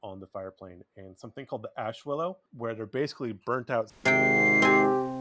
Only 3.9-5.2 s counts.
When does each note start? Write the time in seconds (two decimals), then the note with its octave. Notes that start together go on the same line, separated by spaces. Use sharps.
4.05 G#1 G#2 C3 G5 C7
4.62 C4 G4 G#5